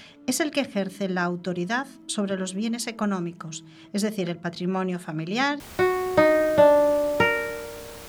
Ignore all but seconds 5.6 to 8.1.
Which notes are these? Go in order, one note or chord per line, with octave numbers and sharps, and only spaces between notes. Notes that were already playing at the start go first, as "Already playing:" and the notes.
F#4
D#4
D4
A#4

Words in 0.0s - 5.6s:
es el que ejerce la autoridad sobre los bienes económicos, es decir, el patrimonio familiar